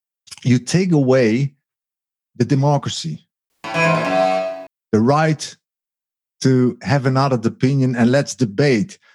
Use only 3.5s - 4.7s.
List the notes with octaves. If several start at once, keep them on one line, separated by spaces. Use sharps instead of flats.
A2
E3
G#2
A#2
F#2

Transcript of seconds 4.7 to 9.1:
the right to have another opinion and let's debate